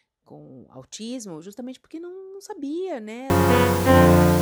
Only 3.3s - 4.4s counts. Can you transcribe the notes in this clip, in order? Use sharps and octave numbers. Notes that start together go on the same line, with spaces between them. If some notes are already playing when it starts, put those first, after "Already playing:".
Already playing: F#2 C#3 F3
B3
F2 D3 F3 C4